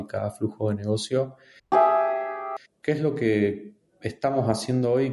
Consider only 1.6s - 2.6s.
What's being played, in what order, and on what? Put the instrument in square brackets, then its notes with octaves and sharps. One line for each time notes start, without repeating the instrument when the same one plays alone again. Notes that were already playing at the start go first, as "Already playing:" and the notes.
[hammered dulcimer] G4 G#4 E5